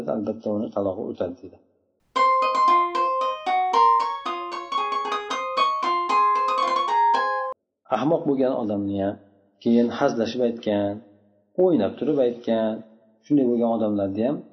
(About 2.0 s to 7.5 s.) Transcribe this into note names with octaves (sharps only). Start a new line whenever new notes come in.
C5 C6
D#5
C6
F4
C5
D#5
F#4
A#4 C6
C#5 C#6
F4 D#6
C#5 C#6
C#6
G#4
C#6
G#4
D#6
C5 D#6
D#5 C#6
F4 C6
G#4 C6
C5
D#6
C#6
F4
C6
C#6
G#4 A#5
C5 G#5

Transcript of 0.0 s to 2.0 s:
albatta uni talog'i o'tadi deydi.